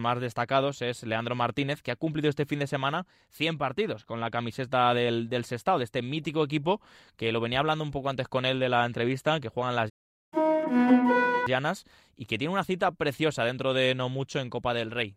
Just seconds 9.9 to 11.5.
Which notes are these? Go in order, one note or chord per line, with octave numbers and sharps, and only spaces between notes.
D#4
B3
B4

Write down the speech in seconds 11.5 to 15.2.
llanas, y que tiene una cita preciosa dentro de no mucho en Copa del Rey.